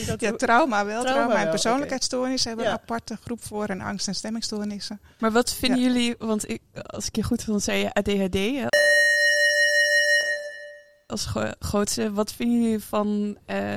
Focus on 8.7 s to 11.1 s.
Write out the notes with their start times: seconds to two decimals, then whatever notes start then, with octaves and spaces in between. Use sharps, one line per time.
8.73 D5 A#6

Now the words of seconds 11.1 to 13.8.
als gro- grootste. Wat vinden jullie van, eh,